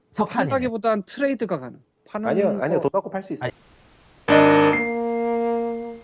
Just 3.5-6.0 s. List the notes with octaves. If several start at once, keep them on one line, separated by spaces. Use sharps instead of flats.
G#1 D4 A#4 D#5
A#3 C7